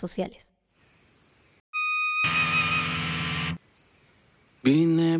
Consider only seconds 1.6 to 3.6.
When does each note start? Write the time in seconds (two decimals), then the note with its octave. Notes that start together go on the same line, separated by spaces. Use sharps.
1.75 D#6
2.25 E2 D3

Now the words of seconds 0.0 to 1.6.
sociales.